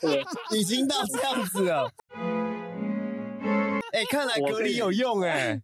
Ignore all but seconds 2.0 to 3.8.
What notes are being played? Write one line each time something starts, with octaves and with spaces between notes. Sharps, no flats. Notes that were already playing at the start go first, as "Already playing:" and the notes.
F3 A3 G#4 B4
A#2 G#3 C#4
G#3 C#4 A4 C5 C#5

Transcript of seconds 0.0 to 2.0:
我已经到这样子了。